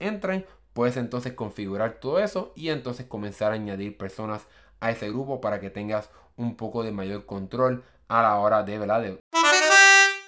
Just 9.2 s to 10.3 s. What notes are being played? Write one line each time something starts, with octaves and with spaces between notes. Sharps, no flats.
E4
D4
F#4
D#4
G4